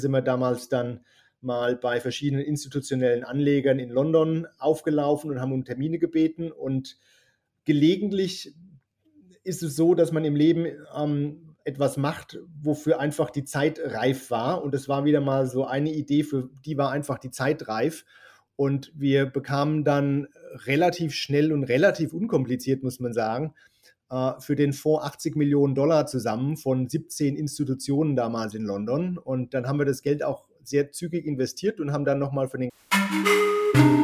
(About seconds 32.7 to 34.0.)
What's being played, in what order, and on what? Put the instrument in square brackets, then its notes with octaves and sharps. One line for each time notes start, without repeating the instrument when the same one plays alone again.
[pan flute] G3
D#4
G#4
[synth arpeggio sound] C3 D#4 [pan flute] D4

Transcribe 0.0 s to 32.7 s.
sind wir damals dann mal bei verschiedenen institutionellen Anlegern in London aufgelaufen und haben um Termine gebeten. Und gelegentlich ist es so, dass man im Leben ähm, etwas macht, wofür einfach die Zeit reif war. Und es war wieder mal so eine Idee, für die war einfach die Zeit reif. Und wir bekamen dann relativ schnell und relativ unkompliziert, muss man sagen, für den Fonds 80 Millionen Dollar zusammen von 17 Institutionen damals in London. Und dann haben wir das Geld auch sehr zügig investiert und haben dann nochmal von den